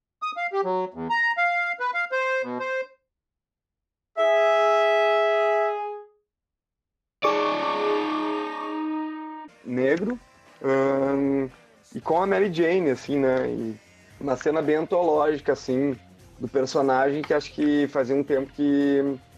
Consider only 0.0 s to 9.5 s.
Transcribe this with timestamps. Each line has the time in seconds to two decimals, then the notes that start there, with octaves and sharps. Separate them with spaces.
0.22 D#6
0.37 F5
0.52 G4
0.64 F#3
0.94 E2
1.10 A#5
1.37 F5
1.80 B4
1.94 F5
2.12 C5
2.43 B2
2.59 C5
4.18 G#4 E5
7.24 D#4 G#4 D5 C#6 D6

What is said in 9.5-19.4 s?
negro hum, e com a Mary Jane, assim, né? E uma cena bem antológica, assim, do personagem que acho que fazia um tempo que,